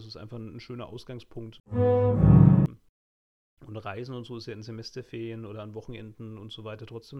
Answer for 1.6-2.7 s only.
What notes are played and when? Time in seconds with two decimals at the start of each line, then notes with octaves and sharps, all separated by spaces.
1.72 G#2 B3
2.16 C#2 A2 C3 D#3 F#3